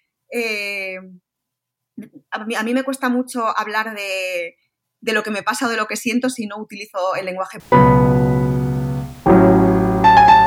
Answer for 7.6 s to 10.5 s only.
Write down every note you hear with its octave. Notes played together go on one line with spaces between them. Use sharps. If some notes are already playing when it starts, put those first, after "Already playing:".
C#2 B2 F#3 B3 B5
A1 A2 F#3 C#4
A5
G#5
A5